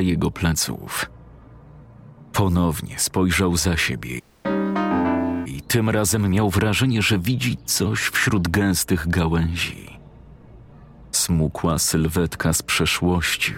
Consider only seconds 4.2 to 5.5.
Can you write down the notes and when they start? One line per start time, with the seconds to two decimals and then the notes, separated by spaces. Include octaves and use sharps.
4.45 G3 C#4 D#4
4.75 D#4 F4
4.91 F2
5.05 D4 E4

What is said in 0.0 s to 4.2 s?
jego pleców. Ponownie spojrzał za siebie